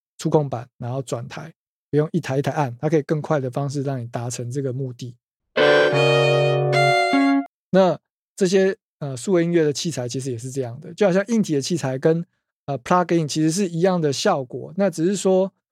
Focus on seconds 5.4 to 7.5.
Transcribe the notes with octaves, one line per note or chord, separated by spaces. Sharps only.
D3 F#4 A4 B4 C5 D5 G5
C#3 A#4 D#5
F5
C#4